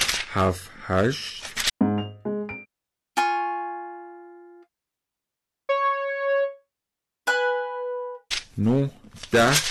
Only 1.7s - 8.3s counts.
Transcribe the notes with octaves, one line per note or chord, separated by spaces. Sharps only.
G#2
F7
G#3
D7
F4 G#5 C#6
C#5
B4 G#5 F#6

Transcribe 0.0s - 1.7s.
هفت هشت